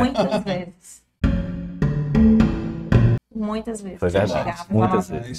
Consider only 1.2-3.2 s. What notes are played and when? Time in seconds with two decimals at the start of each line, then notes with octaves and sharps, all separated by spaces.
1.24 F3 C#4
1.82 D3
2.15 D2
2.40 E3
2.92 A#2 F4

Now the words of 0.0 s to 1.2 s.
Muitas vezes.